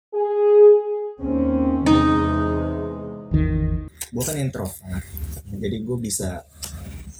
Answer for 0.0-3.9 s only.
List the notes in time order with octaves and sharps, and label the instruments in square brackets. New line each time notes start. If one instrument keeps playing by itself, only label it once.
[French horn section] G#4
[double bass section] D#2 C4 C#4
[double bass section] E2 C3 G#3 [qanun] D#4
[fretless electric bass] G#1 E2 D#3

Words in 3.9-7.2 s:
gue kan introvert jadi gue bisa